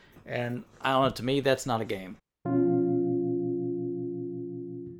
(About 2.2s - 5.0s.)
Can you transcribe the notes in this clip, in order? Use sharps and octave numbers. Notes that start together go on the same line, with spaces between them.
B2 F3 C#4 F4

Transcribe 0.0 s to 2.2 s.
And I don't know, to me, that's not a game.